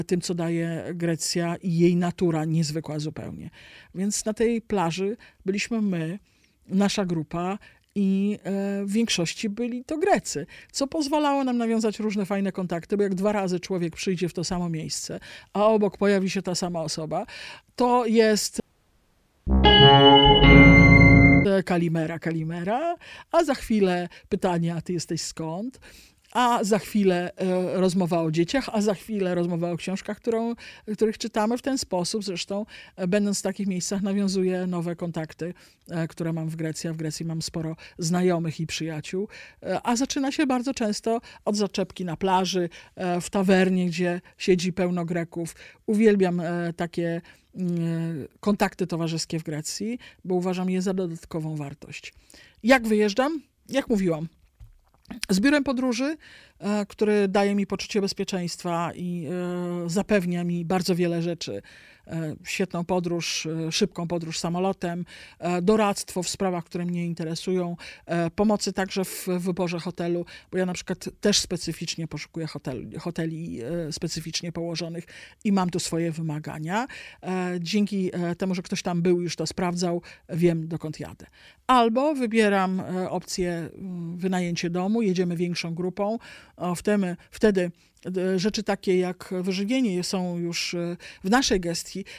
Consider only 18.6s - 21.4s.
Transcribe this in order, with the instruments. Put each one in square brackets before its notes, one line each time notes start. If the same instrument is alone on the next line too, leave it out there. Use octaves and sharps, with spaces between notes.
[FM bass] C2
[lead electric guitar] G#4 [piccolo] F#7
[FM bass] C#3
G1
[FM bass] A1 [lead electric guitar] F2 C#3 [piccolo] C7